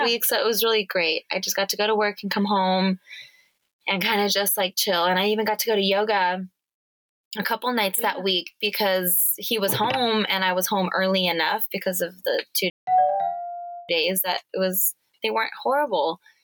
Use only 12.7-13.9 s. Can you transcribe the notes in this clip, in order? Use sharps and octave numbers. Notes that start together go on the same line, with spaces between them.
F#5
D5
G5
F5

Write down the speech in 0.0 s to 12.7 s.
week, so it was really great. I just got to go to work and come home, and kind of just like chill. And I even got to go to yoga a couple nights Yeah. that mm-hmm. week because he was home and I was home early enough because of the two